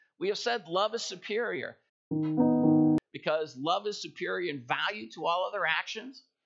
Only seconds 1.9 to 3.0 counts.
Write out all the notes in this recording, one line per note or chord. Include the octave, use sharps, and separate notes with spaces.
D#3
B3 D#4
D#3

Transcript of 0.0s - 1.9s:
we have said love is superior.